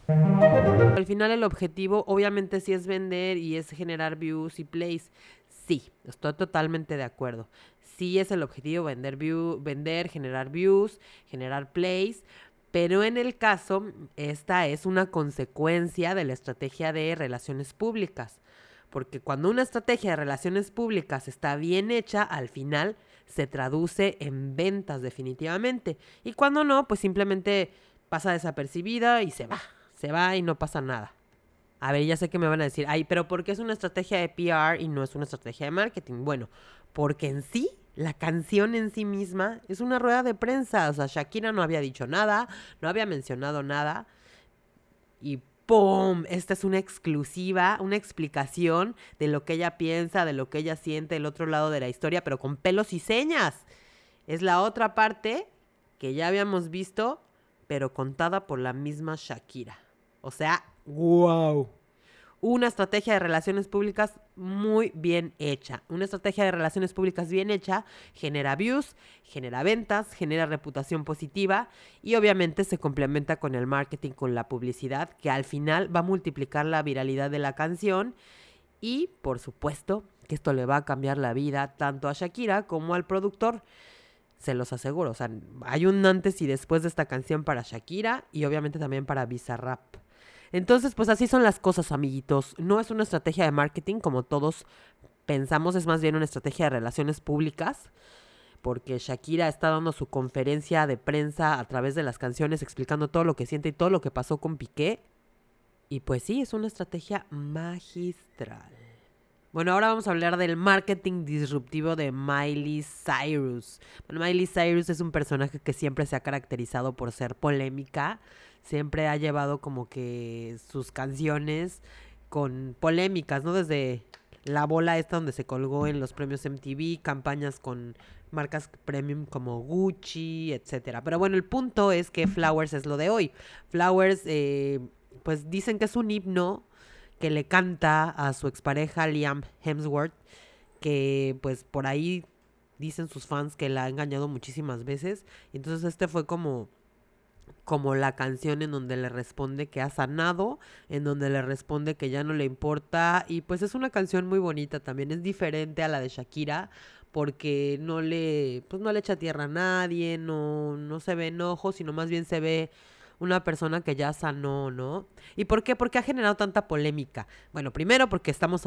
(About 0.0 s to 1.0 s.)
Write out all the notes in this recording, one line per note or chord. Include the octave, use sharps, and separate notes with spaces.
D#3
G3
D#3 D#5
A#2 C5
F2
G2 G4
A#2 A#4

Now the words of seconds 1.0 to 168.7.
al final el objetivo obviamente sí es vender y es generar views y plays. Sí, estoy totalmente de acuerdo. Sí es el objetivo vender, view, vender, generar views, generar plays, pero en el caso, esta es una consecuencia de la estrategia de relaciones públicas. Porque cuando una estrategia de relaciones públicas está bien hecha, al final se traduce en ventas definitivamente. Y cuando no, pues simplemente pasa desapercibida y se va. Se va y no pasa nada. A ver, ya sé que me van a decir, ay, pero ¿por qué es una estrategia de PR y no es una estrategia de marketing? Bueno, porque en sí, la canción en sí misma es una rueda de prensa. O sea, Shakira no había dicho nada, no había mencionado nada. Y ¡pum! Esta es una exclusiva, una explicación de lo que ella piensa, de lo que ella siente el otro lado de la historia, pero con pelos y señas. Es la otra parte que ya habíamos visto, pero contada por la misma Shakira. O sea, wow una estrategia de relaciones públicas muy bien hecha. Una estrategia de relaciones públicas bien hecha genera views, genera ventas, genera reputación positiva y obviamente se complementa con el marketing, con la publicidad, que al final va a multiplicar la viralidad de la canción y por supuesto que esto le va a cambiar la vida tanto a Shakira como al productor. Se los aseguro, o sea, hay un antes y después de esta canción para Shakira y obviamente también para Bizarrap. Entonces, pues así son las cosas, amiguitos. No es una estrategia de marketing como todos pensamos, es más bien una estrategia de relaciones públicas. Porque Shakira está dando su conferencia de prensa a través de las canciones explicando todo lo que siente y todo lo que pasó con Piqué. Y pues sí, es una estrategia magistral. Bueno, ahora vamos a hablar del marketing disruptivo de Miley Cyrus. Bueno, Miley Cyrus es un personaje que siempre se ha caracterizado por ser polémica, siempre ha llevado como que sus canciones con polémicas, ¿no? Desde la bola esta donde se colgó en los premios MTV, campañas con marcas premium como Gucci, etcétera. Pero bueno, el punto es que Flowers es lo de hoy. Flowers, eh, pues dicen que es un himno que le canta a su expareja Liam Hemsworth, que pues por ahí dicen sus fans que la ha engañado muchísimas veces. Entonces este fue como como la canción en donde le responde que ha sanado, en donde le responde que ya no le importa y pues es una canción muy bonita también, es diferente a la de Shakira porque no le pues no le echa tierra a nadie, no no se ve enojo, sino más bien se ve una persona que ya sanó, ¿no? ¿Y por qué? Porque ha generado tanta polémica. Bueno, primero porque estamos